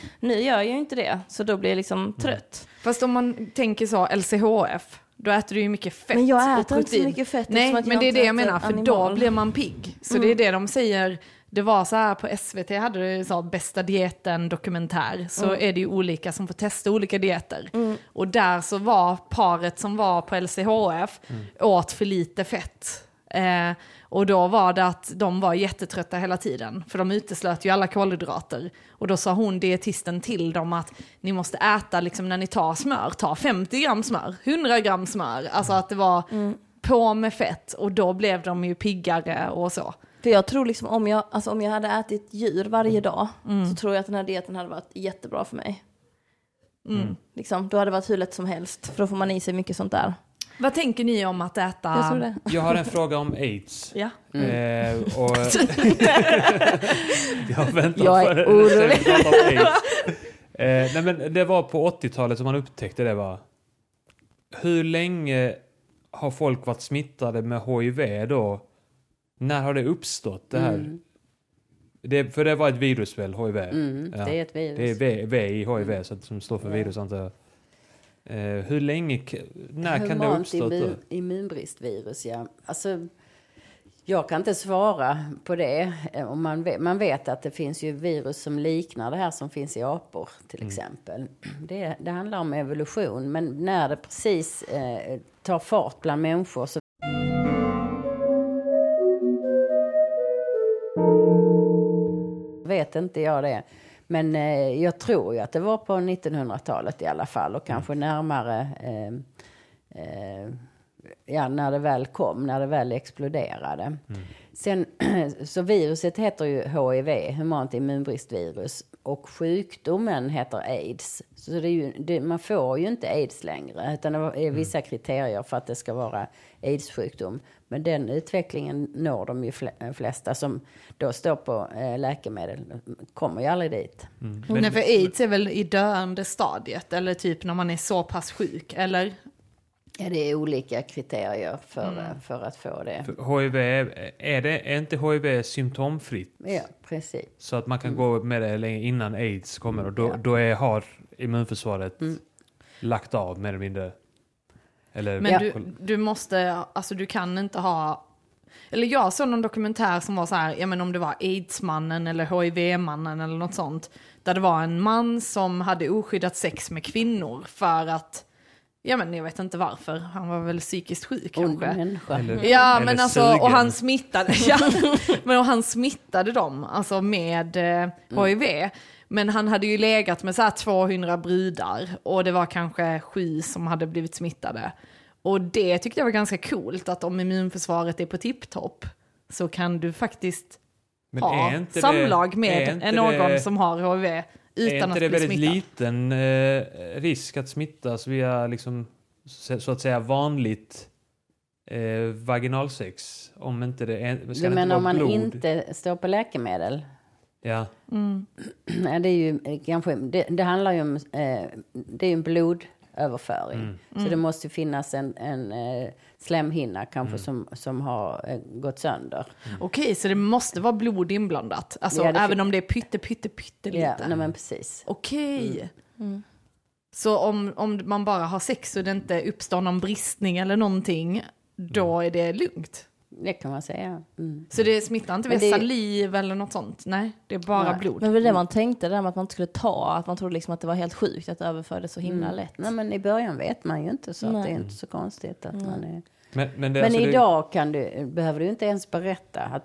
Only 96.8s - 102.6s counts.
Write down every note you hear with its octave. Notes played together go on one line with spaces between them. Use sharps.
F#1 D3 B3 F5
D3 A#3 C4
C#5
C4
C#5
D#5
F#4
B3
C5
D#5
D#5
B4
A4
F3 D#4 A4 A#4